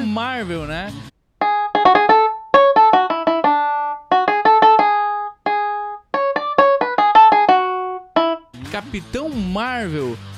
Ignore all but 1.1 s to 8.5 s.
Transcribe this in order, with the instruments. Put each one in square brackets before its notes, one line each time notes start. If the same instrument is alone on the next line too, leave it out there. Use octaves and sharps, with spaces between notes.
[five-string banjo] G#4
G#4
F#4
G#4
A4
C#5
A4
F#4
E4
E4
D4
F#4
G#4
A4
A4
G#4
G#4
C#5
D5
C#5
B4
G#4
A4
G#4
F#4
E4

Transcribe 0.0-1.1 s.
Marvel, né?